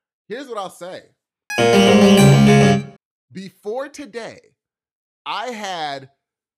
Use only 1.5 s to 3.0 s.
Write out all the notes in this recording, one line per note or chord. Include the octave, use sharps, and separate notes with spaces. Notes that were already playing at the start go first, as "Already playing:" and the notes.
Already playing: G#5
A#2
G3
G#2
G3
C#2 G5
C#2
C#3
G2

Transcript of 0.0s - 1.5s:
here's what I'll say.